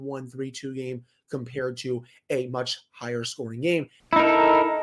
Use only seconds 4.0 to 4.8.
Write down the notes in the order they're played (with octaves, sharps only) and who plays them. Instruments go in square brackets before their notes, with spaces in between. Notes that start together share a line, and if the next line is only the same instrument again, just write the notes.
[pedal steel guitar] E4
D#4
A#4
A4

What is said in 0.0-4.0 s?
1, 3 2 game compared to a much higher scoring game.